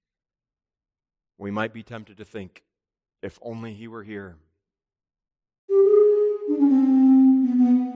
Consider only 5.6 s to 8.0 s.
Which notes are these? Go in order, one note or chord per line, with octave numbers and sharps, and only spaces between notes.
G4
G#4
D4
C#4
C4
B3
B3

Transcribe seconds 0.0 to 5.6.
We might be tempted to think, if only he were here